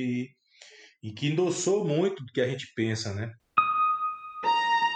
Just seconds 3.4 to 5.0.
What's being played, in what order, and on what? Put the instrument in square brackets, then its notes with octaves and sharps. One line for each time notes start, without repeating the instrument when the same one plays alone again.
[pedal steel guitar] D#6
[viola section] A#5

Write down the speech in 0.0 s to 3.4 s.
e, e que endossou muito do que a gente pensa, né?